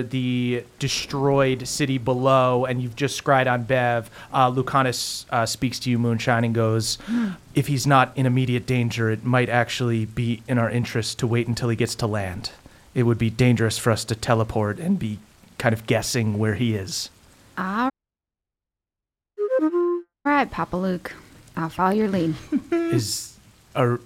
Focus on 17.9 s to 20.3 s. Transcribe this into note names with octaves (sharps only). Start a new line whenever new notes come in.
G#4
C5
D#4
F4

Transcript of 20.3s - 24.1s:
right, Papa Luke. I'll follow your lead. Is are,